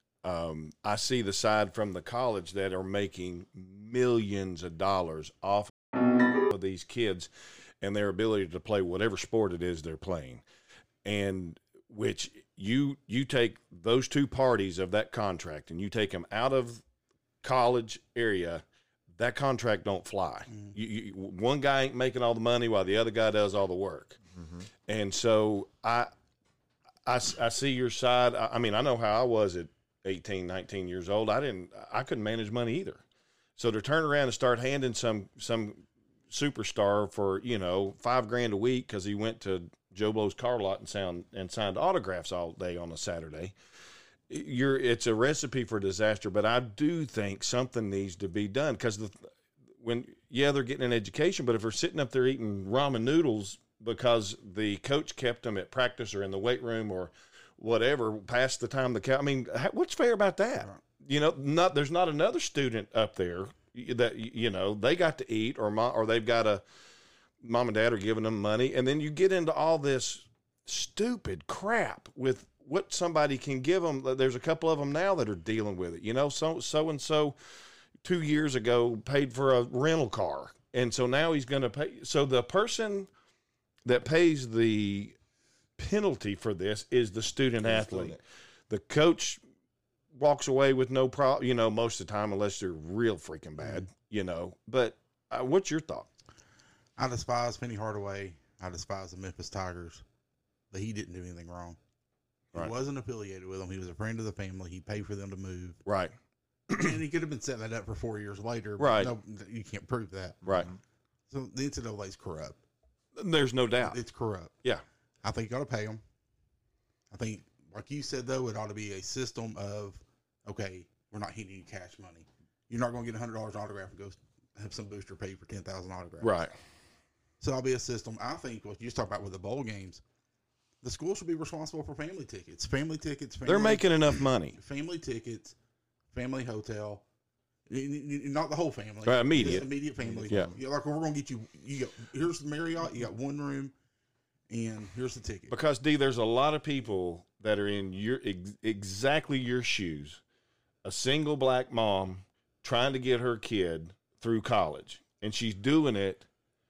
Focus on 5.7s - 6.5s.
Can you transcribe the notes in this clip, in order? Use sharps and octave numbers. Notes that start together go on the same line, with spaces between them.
C2 B2
B5 A6 A#6
G4 G#4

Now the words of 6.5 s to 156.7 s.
of these kids and their ability to play whatever sport it is they're playing, and which you you take those two parties of that contract and you take them out of college area that contract don't fly. You, you, one guy ain't making all the money while the other guy does all the work. And so I I see your side. I, I mean, I know how I was at 18, 19 years old. I didn't, I couldn't manage money either. So to turn around and start handing some, some superstar for, you know, five grand a week because he went to Joe Blow's car lot and sound and signed autographs all day on a Saturday you're it's a recipe for disaster but i do think something needs to be done because the when yeah they're getting an education but if they're sitting up there eating ramen noodles because the coach kept them at practice or in the weight room or whatever past the time the cow i mean what's fair about that you know not there's not another student up there that you know they got to eat, or mom, or they've got a mom and dad are giving them money, and then you get into all this stupid crap with what somebody can give them. There's a couple of them now that are dealing with it. You know, so so and so two years ago paid for a rental car, and so now he's going to pay. So the person that pays the penalty for this is the student athlete. The coach walks away with no problem, you know, most of the time, unless they're real freaking bad, you know. But uh, what's your thought? I despise Penny Hardaway. I despise the Memphis Tigers, but he didn't do anything wrong. He Right. wasn't affiliated with them. He was a friend of the family. He paid for them to move, Right, and he could have been setting that up for four years later. but Right. No, you can't prove that. right. So the NCAA is corrupt. There's no doubt. It's corrupt. Yeah, I think you got to pay them. I think, like you said, though, it ought to be a system of, okay, we're not hitting you cash money. You're not going to get a hundred dollars autograph and go have some booster pay for ten thousand autographs. right. So I'll be a system. I think what you just talked about with the bowl games, the school should be responsible for family tickets. Family tickets. Family, They're making enough money. family tickets, family hotel. Not the whole family. Right, immediate. Just immediate family. Yeah. Know, like we're going to get you. You got here's the Marriott. You got one room, and here's the ticket. Because D, there's a lot of people that are in your ex- exactly your shoes. A single black mom trying to get her kid through college, and she's doing it